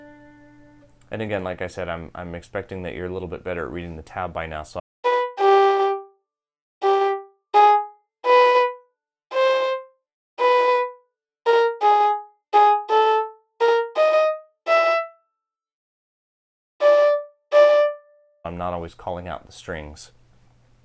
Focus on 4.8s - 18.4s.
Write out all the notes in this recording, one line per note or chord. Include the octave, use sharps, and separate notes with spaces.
B4
G4
G4
G#4
B4
C5
B4
A#4
G#4
G#4
A4
A#4
D#5
E5
D5
D5